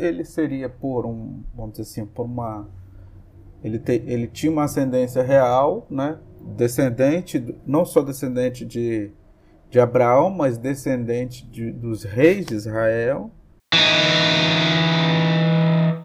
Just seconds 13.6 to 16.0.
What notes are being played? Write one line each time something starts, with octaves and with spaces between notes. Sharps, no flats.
E3 D#4